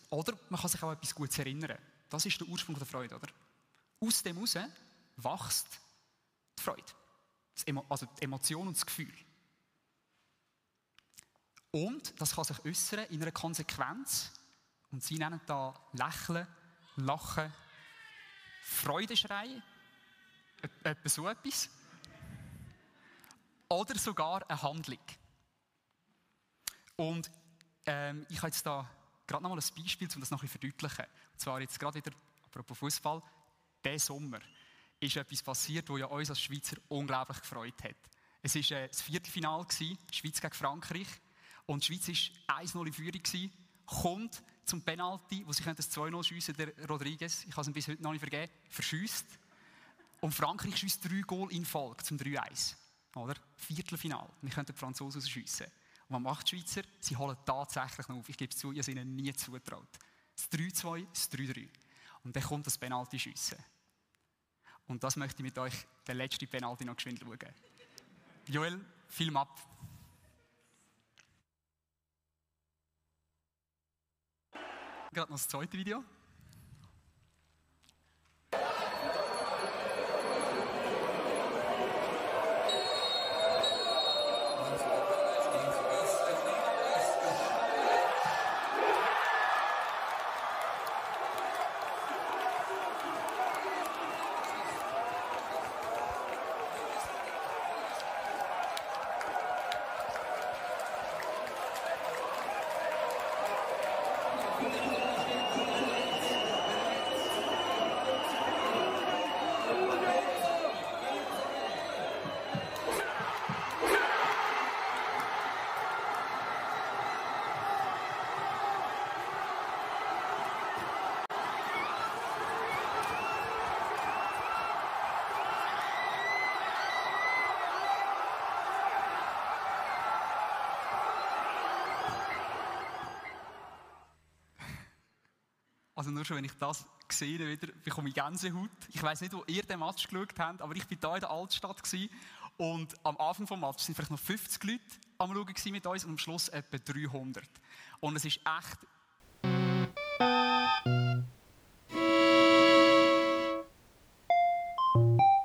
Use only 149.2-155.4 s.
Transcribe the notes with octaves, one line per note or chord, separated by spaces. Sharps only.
C3 F#3
D5
B3 F#5 G5 A5 D#6
B2 F5
E4 C#5
F5
C6
A#2
G5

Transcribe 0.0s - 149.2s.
Oder man kann sich auch etwas Gutes erinnern. Das ist der Ursprung der Freude, oder? Aus dem heraus wächst die Freude. Also die Emotion und das Gefühl. Und das kann sich äußern in einer Konsequenz. Und sie nennen da Lächeln, Lachen, Freudeschrei, etwa so etwas. Oder sogar eine Handlung. Und ähm, ich habe jetzt da gerade noch mal ein Beispiel, um das noch ein bisschen verdeutlichen. Und zwar jetzt gerade wieder, apropos Fußball, diesen Sommer ist etwas passiert, das ja uns als Schweizer unglaublich gefreut hat. Es war äh, das Viertelfinale, Schweiz gegen Frankreich. Und die Schweiz war 1-0 in Führung, kommt zum Penalty, wo sie das 2-0 schiessen, der Rodriguez, ich habe es bis heute noch nicht vergeben, verschießt. Und Frankreich schießt drei Goal in Folge zum 3-1. Oder? Viertelfinal. Wir können die Franzosen schiessen. Und was macht die Schweizer? Sie holen tatsächlich noch auf. Ich gebe es zu, ich habe ihnen nie zutraut. Das 3-2, das 3-3. Und dann kommt das Penalty schiessen. Und das möchte ich mit euch den letzten Penalty noch geschwind schauen. Joel, film ab. Gerade noch das zweite Video. Also nur schon, wenn ich das sehe, wieder, bekomme ich Gänsehaut. Ich weiß nicht, wo ihr den Match geschaut habt, aber ich war hier in der Altstadt und am Anfang des Matches waren vielleicht noch 50 Leute am Schauen mit uns und am Schluss etwa 300. Und es ist echt,